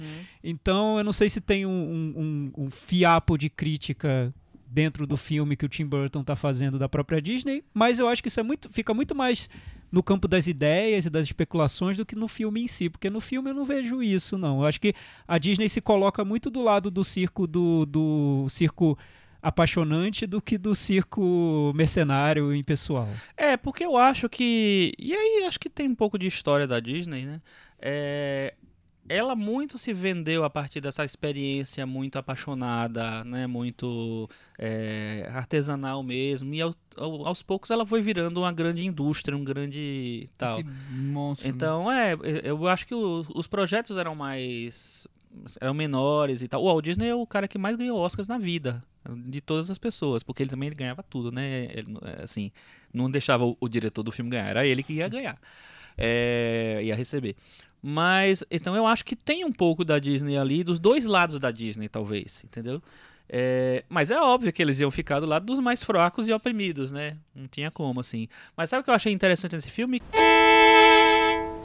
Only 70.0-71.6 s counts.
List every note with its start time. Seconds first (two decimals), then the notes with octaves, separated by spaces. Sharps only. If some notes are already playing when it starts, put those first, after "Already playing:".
70.15 E4 A4